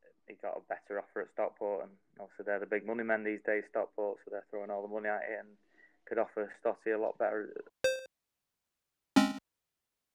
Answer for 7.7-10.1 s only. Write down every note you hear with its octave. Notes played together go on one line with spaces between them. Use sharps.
C5
G#3 C4 C#4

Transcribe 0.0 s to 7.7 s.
he got a better offer at Stockport, and obviously they're the big money men these days. Stockport, so they're throwing all the money at it, and could offer Stotty a lot better